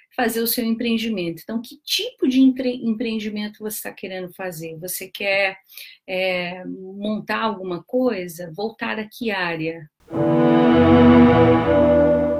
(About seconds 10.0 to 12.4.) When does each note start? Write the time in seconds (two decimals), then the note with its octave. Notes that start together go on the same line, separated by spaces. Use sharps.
10.13 D3 E3 B3
10.70 F#1
11.25 A#1 E2
11.62 E2 D4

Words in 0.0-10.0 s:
fazer o seu empreendimento. Então, que tipo de empre empreendimento você está querendo fazer? Você quer é, montar alguma coisa? Voltar a que área?